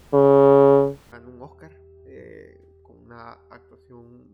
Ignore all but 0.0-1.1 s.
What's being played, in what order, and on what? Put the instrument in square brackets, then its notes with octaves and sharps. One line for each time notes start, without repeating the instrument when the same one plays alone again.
[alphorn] C#3